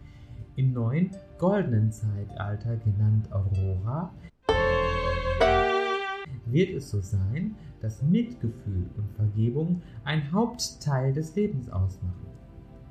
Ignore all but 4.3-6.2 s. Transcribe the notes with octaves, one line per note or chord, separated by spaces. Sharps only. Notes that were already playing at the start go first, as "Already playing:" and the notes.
E1 F2 A4 C5 C#5
A#3 G4 E5 F#5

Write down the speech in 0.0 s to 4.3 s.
Im neuen goldenen Zeitalter, genannt Aurora,